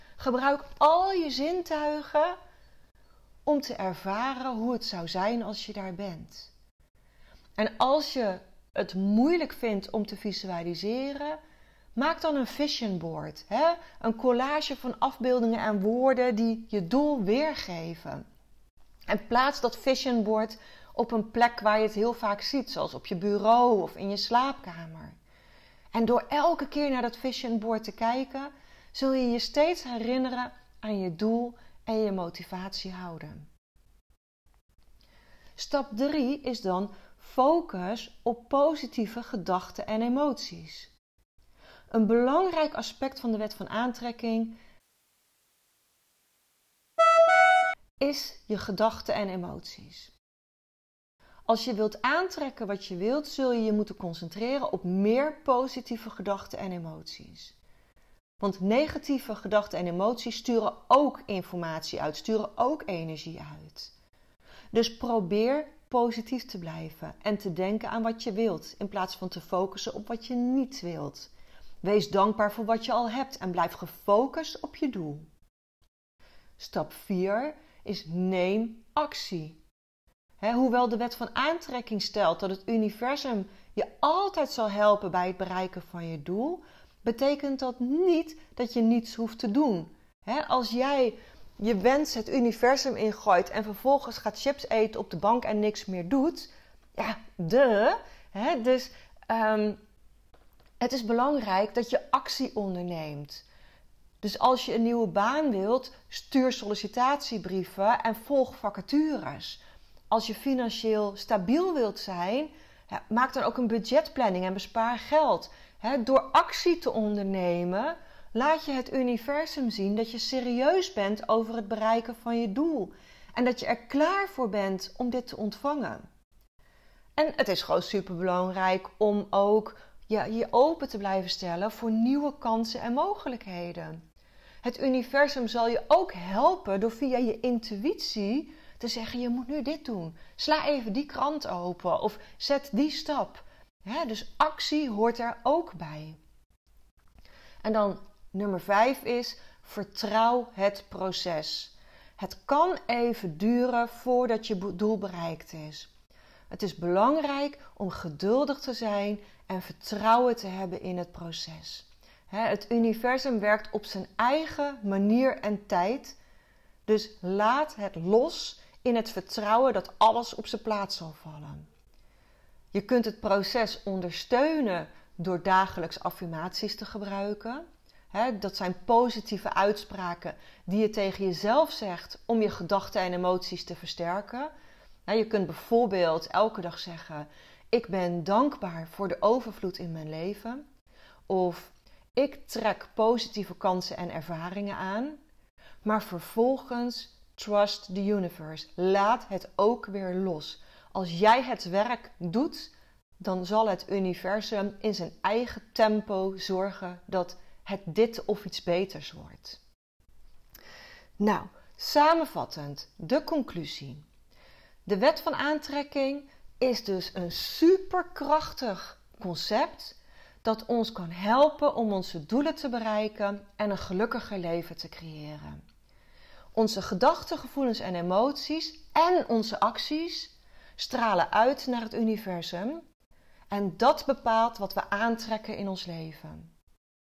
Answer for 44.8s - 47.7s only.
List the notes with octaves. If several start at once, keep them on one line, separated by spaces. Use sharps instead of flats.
E5
F#5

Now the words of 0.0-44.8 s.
Gebruik al je zintuigen om te ervaren hoe het zou zijn als je daar bent. En als je het moeilijk vindt om te visualiseren, Maak dan een vision board, hè? een collage van afbeeldingen en woorden die je doel weergeven. En plaats dat vision board op een plek waar je het heel vaak ziet, zoals op je bureau of in je slaapkamer. En door elke keer naar dat vision board te kijken, zul je je steeds herinneren aan je doel en je motivatie houden. Stap 3 is dan focus op positieve gedachten en emoties. Een belangrijk aspect van de wet van aantrekking